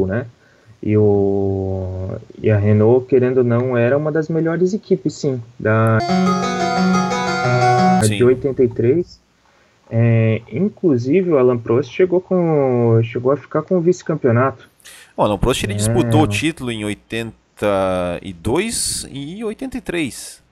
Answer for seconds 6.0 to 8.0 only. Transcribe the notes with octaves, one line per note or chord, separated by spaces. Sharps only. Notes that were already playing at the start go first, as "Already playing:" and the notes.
Already playing: F4
F#3
G#4
B3
F4
F#3
G#4
B3
F4
B2
F#4
F#3